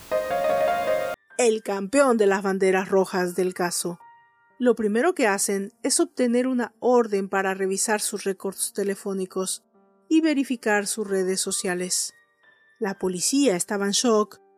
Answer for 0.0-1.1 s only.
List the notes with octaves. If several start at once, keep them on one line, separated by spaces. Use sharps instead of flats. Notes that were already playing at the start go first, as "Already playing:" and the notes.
C5 D#5
C#5 F5
D#5
C#5 F5
D#5
C#5 F5
C5 D#5